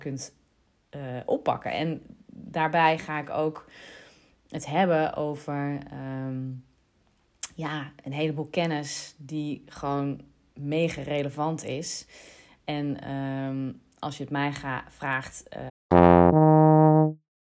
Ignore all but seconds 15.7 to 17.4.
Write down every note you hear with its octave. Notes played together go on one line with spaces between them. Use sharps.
F2
D#3